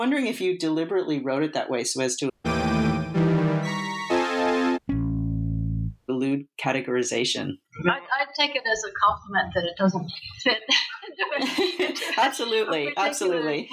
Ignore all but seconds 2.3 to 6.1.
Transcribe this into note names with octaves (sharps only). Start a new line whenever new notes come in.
D#2 A2 E3 G5 D6 D#7
D#3 E3 G3
A#5 C#6 B6
C4 F4 A4 D#5 G#5 A5
A1 C#4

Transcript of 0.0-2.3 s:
wondering if you deliberately wrote it that way so as to